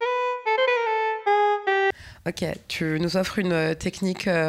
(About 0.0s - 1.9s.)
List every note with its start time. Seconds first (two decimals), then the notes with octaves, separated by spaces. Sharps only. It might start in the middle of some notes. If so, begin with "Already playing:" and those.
0.01 A#4
0.06 B4
0.46 A4
0.58 C5
0.67 B4
0.77 A#4
0.86 A4
1.26 G#4
1.67 G4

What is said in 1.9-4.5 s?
Ok, tu nous offres une technique